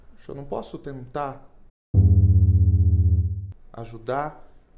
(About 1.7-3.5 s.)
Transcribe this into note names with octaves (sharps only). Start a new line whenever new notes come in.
E2 G2